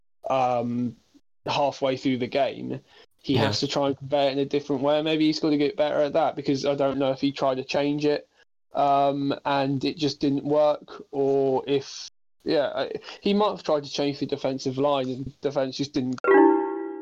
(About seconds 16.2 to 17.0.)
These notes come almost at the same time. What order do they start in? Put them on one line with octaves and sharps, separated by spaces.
B4 G4 F4 D4 E4